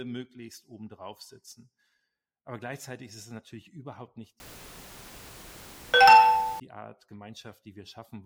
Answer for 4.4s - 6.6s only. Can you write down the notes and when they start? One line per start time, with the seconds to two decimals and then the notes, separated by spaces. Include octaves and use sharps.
5.94 B4
6.01 G5
6.07 A5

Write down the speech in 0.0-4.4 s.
möglichst obendrauf sitzen. Aber gleichzeitig ist es natürlich überhaupt nicht